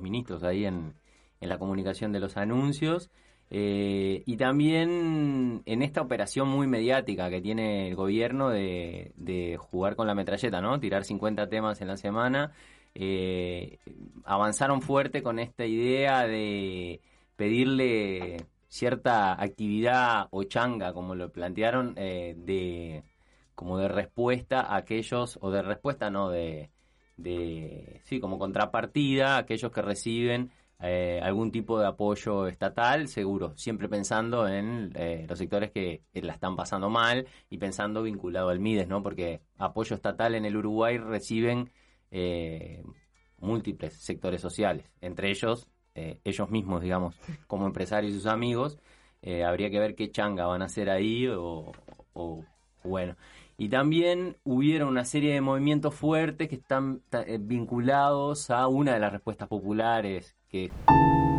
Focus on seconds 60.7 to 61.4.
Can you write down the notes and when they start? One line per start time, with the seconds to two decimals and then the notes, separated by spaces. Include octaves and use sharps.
60.88 D#2 C#3 E3 A5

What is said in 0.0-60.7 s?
ministros ahí en, en la comunicación de los anuncios. Eh, y también en esta operación muy mediática que tiene el gobierno de, jugar con la metralleta, ¿no? Tirar 50 temas en la semana. Eh, avanzaron fuerte con esta idea de pedirle cierta actividad o changa, como lo plantearon, eh, de como de respuesta a aquellos, o de respuesta no, de, de sí, como contrapartida a aquellos que reciben eh, algún tipo de apoyo estatal, seguro, siempre pensando en eh, los sectores que la están pasando mal y pensando vinculado al MIDES, ¿no? Porque apoyo estatal en el Uruguay reciben eh, múltiples sectores sociales, entre ellos ellos mismos, digamos, como empresarios y sus amigos. habría que ver qué changa van a hacer ahí o, o bueno. Y también hubieron una serie de movimientos fuertes que están vinculados a una de las respuestas populares que